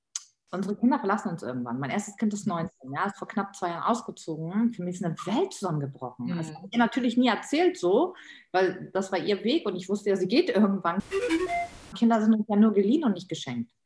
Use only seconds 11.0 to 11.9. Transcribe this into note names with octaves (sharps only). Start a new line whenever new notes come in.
G4
B4
E4
F#4
F5